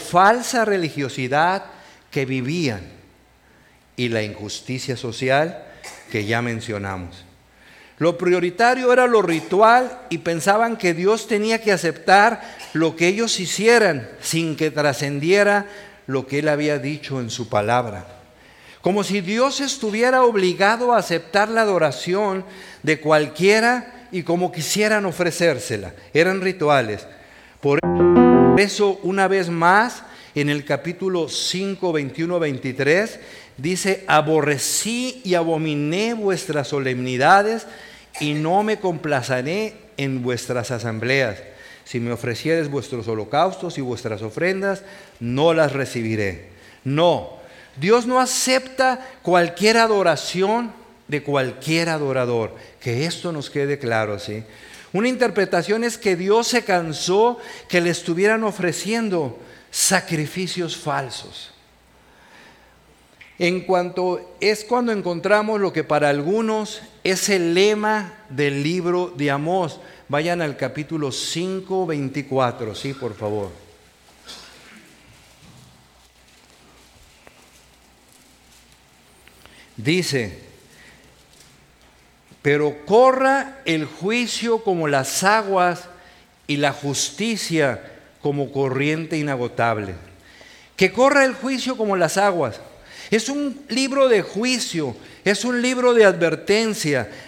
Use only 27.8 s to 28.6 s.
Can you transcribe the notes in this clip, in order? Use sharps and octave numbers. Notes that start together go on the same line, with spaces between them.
F2
F3
B3
C3